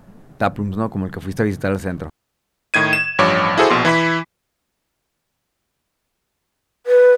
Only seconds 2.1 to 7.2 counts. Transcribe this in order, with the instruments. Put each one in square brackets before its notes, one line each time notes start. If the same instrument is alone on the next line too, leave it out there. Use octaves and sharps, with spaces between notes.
[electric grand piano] A2 D#3 G#6 D#7
E7
A1 G2 F3 C#5 D6
E4 F#4 G#4 A4 C5
A#1 B2 C6
E3 E4 B5 B6
[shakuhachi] B4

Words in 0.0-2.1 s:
taprooms, ¿no? Como el que fuiste a visitar al centro.